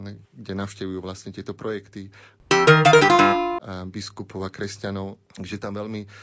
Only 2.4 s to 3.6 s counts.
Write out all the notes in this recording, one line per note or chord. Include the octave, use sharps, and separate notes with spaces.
F2 G4
D#3 A#4
D#3 F5
A#4
G2 G4
F4
G2